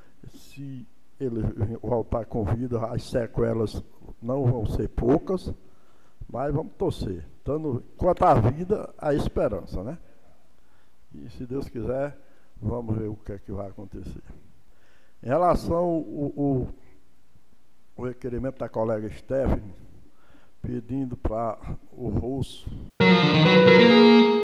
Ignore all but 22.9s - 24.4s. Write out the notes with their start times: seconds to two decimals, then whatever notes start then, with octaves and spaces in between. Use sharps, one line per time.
23.00 F#3 A#4
23.11 F3
23.23 D3
23.34 D#3
23.45 F#3 B4
23.56 B4
23.67 F#3 A#4
23.79 A#3 A#4
23.90 G#4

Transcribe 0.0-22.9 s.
Se ele voltar com vida, as sequelas não vão ser poucas. Mas vamos torcer. Dando, enquanto a vida, a esperança, né? E se Deus quiser, vamos ver o que é que vai acontecer. Em relação ao o, o requerimento da colega Stephanie, pedindo para o rosto